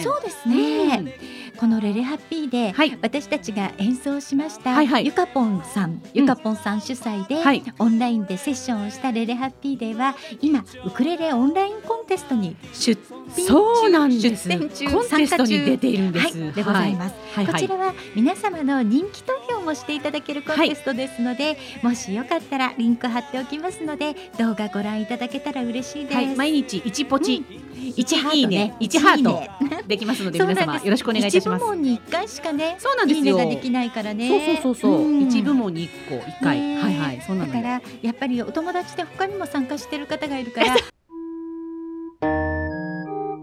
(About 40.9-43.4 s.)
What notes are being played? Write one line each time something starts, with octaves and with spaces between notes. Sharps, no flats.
E4
E2 D#3 A6
F3 G#6
G4 G#4 G5